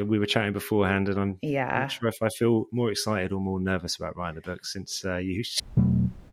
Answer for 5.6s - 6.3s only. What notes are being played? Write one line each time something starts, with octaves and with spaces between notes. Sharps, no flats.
E2 B2 F#3 A3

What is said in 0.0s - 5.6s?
We were chatting beforehand, and I'm yeah. not sure if I feel more excited or more nervous about writing the book since uh, you